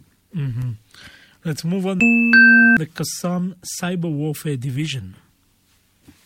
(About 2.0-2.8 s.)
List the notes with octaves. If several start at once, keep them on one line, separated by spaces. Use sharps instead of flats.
A#3 E7
G6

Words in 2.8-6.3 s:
The Qassam Cyber Warfare Division.